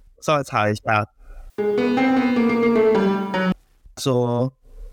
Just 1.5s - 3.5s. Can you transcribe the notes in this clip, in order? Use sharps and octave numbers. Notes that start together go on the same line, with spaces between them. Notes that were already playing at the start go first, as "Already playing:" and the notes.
G#3
B3
C4
B3
A#3
A#3
A#3
A3
G3
F#3